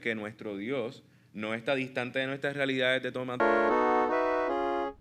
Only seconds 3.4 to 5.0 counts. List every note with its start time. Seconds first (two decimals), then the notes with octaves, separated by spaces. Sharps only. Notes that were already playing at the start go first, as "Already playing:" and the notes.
Already playing: A3 D4 F4 A#4 C#5
3.68 B3 D#4 F#4 A4
4.08 D#4 F#4 B4 E5
4.48 C#4 F4 G#4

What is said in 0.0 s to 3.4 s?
que nuestro Dios no está distante de nuestras realidades de tomas